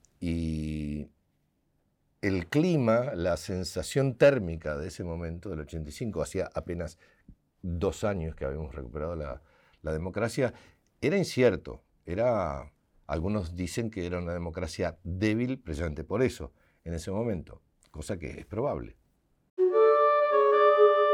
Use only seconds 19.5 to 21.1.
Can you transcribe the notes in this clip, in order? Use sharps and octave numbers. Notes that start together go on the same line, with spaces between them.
F#4
A4 D5
D5
G#4 C#5
D5
D5